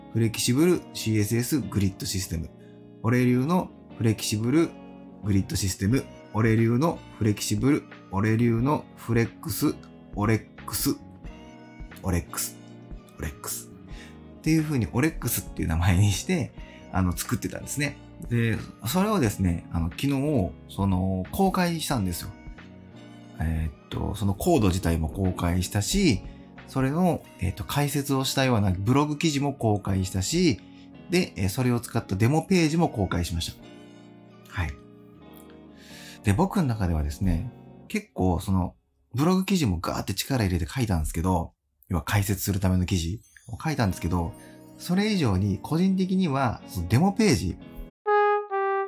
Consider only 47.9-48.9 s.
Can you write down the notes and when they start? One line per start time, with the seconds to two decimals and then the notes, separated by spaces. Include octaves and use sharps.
48.07 G#4
48.51 G4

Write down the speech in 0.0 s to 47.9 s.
フレキシブル CSS グリッドシステム。俺流のフレキシブルグリッドシステム。俺流のフレキシブル。俺流のフレックス。オレックス。オレックス。オレックス。っていう風にオレックスっていう名前にして、あの、作ってたんですね。で、それをですね、あの、昨日、その、公開したんですよ。えーっと、そのコード自体も公開したし、それの、えっ、と、解説をしたようなブログ記事も公開したし、で、それを使ったデモページも公開しました。で、僕の中ではですね、結構その、ブログ記事もガーって力入れて書いたんですけど、要は解説するための記事を書いたんですけど、それ以上に個人的には、そのデモページ、